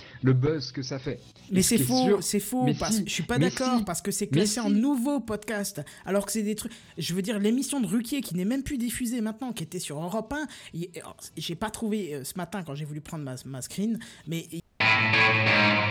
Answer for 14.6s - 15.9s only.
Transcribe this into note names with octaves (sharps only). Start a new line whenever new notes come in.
A2
A2
G#2